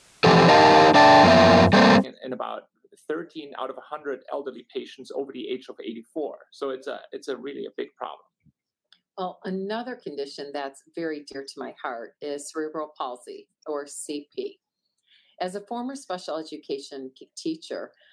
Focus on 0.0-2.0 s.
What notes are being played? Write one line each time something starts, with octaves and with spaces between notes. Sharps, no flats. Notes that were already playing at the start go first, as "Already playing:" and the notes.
E3 F3 C4 G4 A4
D#4 G4 A#4 D#5 F5 A5
A3 D4 D5 E5 G5 A5
F#2 F3 A#3 B3 E5
G3 A3 A#3 C4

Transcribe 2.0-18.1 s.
in, in about 13 out of 100 elderly patients over the age of 84. So it's a it's a really a big problem. Well, another condition that's very dear to my heart is cerebral palsy or CP. As a former special education teacher,